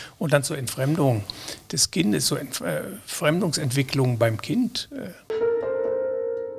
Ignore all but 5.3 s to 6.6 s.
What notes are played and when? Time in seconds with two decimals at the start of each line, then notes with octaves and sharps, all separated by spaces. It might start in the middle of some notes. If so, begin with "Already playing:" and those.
Already playing: A4
5.41 A#4
5.62 C5
5.85 C5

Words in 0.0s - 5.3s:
und dann zur Entfremdung des Kindes, zur Entf äh, Fremdungsentwicklung beim Kind äh,